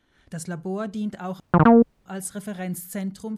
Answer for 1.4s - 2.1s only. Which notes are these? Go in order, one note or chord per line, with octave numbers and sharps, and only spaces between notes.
F3
D#3
A#3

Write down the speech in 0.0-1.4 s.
Das Labor dient auch